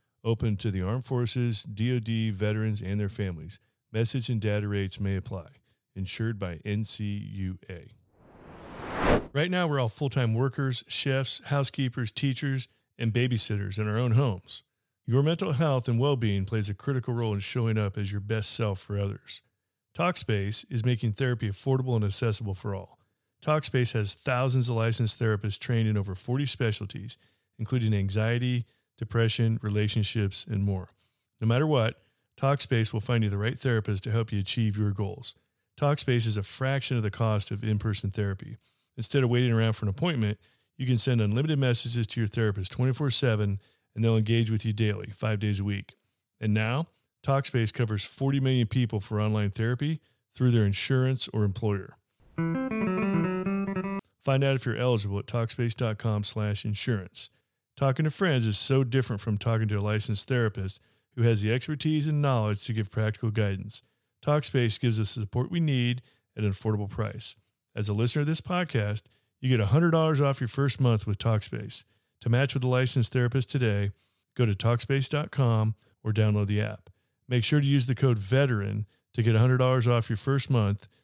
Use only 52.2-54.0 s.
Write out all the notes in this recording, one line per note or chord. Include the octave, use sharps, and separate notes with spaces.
E3
C4
A3
G3
F#3
A3
G3
E3
F#3
G3
G3
F#3
G3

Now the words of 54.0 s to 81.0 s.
Find out if you're eligible at Talkspace.com slash insurance. Talking to friends is so different from talking to a licensed therapist who has the expertise and knowledge to give practical guidance. Talkspace gives us the support we need at an affordable price. As a listener of this podcast, you get $100 off your first month with Talkspace. To match with a licensed therapist today, go to Talkspace.com or download the app. Make sure to use the code VETERAN to get $100 off your first month